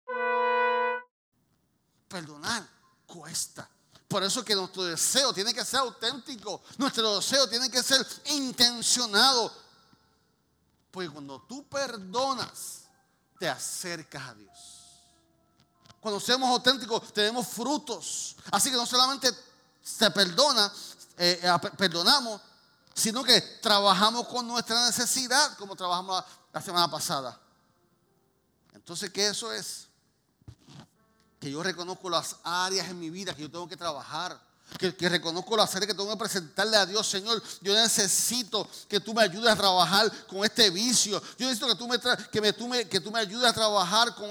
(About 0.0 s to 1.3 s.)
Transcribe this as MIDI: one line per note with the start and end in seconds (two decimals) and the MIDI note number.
0.10 0.94 58
0.10 0.94 71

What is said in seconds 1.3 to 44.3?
Perdonar cuesta. Por eso que nuestro deseo tiene que ser auténtico. Nuestro deseo tiene que ser intencionado. Porque cuando tú perdonas, te acercas a Dios. Cuando somos auténticos, tenemos frutos. Así que no solamente se perdona, eh, eh, perdonamos, sino que trabajamos con nuestra necesidad, como trabajamos la, semana pasada. Entonces, ¿qué eso es? Que yo reconozco las áreas en mi vida que yo tengo que trabajar. Que, reconozco las áreas que tengo que presentarle a Dios, Señor. Yo necesito que tú me ayudes a trabajar con este vicio. Yo necesito que tú me, que tú me, que tú me ayudes a trabajar con